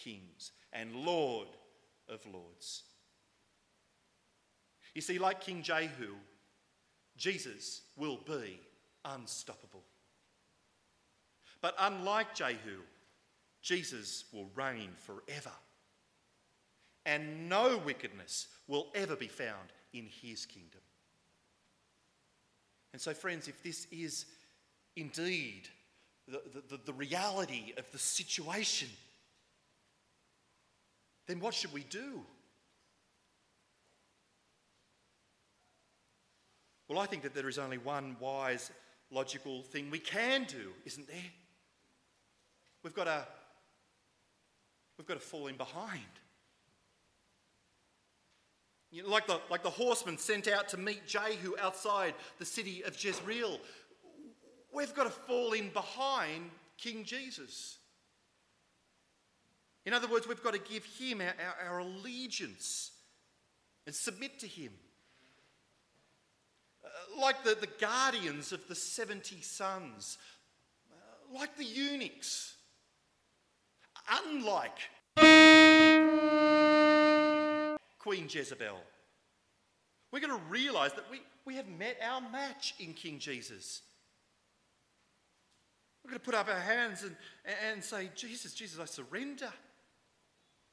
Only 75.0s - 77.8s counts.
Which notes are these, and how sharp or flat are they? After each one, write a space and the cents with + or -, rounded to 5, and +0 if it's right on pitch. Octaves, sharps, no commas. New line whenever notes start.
D#4 +20
D#4 -45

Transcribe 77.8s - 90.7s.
Queen Jezebel. We're going to realize that we, we have met our match in King Jesus. We're going to put up our hands and, and say, Jesus, Jesus, I surrender.